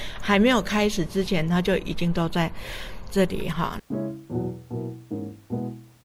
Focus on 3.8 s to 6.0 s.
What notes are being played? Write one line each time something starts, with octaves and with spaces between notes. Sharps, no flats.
C#3 G#3 C#4 E4
E2 B2 F#3
B2 F#3 A#3 E4
G#2 E3 A#3 C#4
B2 G#3 B3 E4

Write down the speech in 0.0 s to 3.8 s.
还没有开始之前，他就已经都在这里哈。